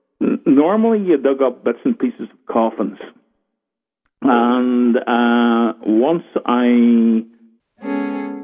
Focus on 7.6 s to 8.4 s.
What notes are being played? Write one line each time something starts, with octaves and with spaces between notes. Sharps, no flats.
G#3 B3 C#4 G#4 A4